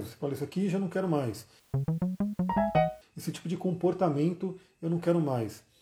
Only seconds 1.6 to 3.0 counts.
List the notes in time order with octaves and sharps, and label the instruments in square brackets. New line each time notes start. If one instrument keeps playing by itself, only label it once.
[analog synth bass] C#3
E3
F#3
G#3
F#3
[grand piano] A#5
[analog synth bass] G#3 [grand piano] E5 G#5
[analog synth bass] E3 [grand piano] D#5 F#5